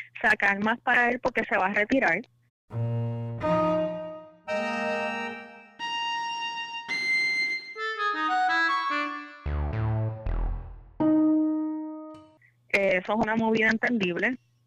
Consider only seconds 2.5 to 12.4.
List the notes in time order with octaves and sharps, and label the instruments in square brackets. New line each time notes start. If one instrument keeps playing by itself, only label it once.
[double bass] A#2
F3 D#4
[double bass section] G#3 A#3 [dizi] D#5 [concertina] G5 A#5 E6
[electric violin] A#5
C7
[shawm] A4
G#4
D#4
F#5
E4
C#6
D4
[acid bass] D2
A2
E1
[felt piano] D#4